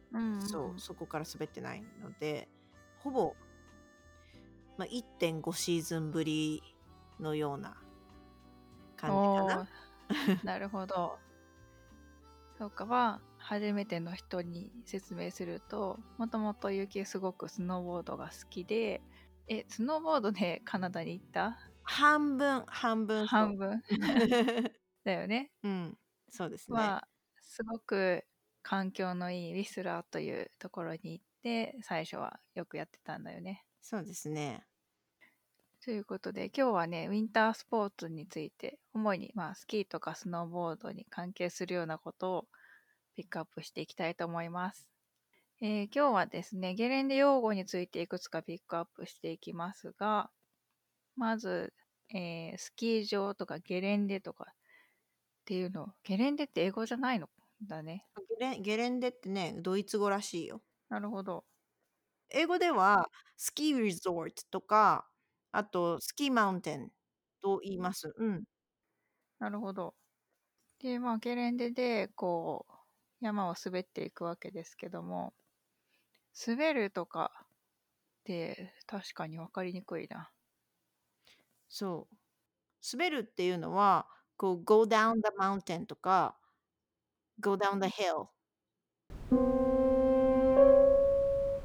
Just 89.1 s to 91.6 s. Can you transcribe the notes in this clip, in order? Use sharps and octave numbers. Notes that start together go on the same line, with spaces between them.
B3 C4
C#5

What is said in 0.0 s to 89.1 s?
うん、うん。そうそこから滑ってないのでほぼ、まあ、1.5シーズンぶり のような感じかな。なるほど。そうかは初めての人に説明するともともとゆきすごくスノーボードが好きでえスノーボードで カナダに行った？半分半分半分だよね。うんそうですね。はすごく環境のいいウィスラーというところに行って最初はよくやってたんだよね。そうですね。ということで今日はねウィンタースポーツについて主にまあスキーとかスノーボードに関係するようなことをピックアップしていきたいと思います。えー今日はですねゲレンデ用語についていくつかピックアップしていきますがまず、えースキー場とかゲレンデとかっていうのゲレンデって英語じゃないの？だね。ゲレンゲレンデってねドイツ語らしいよ。なるほど。英語ではスキーリゾートとかあとスキーマウンテンと言います。うん。なるほど。で、まあ、ゲレンデで、こう、山を滑っていくわけですけども、滑るとかって確かに分かりにくいな。そう。滑るっていうのはこう go down the mountain とか go down the hill